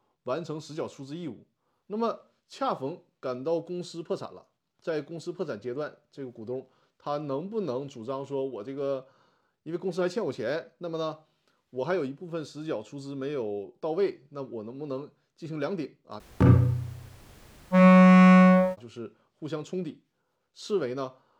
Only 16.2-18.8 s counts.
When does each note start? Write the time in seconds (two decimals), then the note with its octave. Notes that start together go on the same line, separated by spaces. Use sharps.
16.41 F#2 B2
17.73 F#3